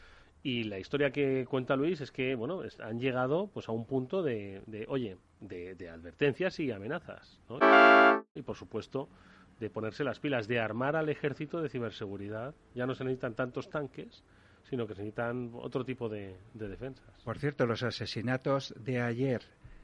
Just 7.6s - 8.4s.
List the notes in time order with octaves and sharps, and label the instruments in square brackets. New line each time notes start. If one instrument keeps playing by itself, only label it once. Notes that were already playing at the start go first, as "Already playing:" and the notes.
Already playing: [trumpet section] A3 C#4 E4 G4
F5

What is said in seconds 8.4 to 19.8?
Y por supuesto de ponerse las pilas, de armar al ejército de ciberseguridad. Ya no se necesitan tantos tanques, sino que se necesitan otro tipo de, defensas. Por cierto, los asesinatos de ayer